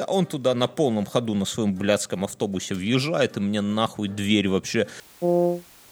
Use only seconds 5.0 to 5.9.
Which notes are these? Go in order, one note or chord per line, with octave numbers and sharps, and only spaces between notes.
F3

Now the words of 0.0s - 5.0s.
он туда на полном ходу на своем блядском автобусе въезжает, и мне нахуй дверь вообще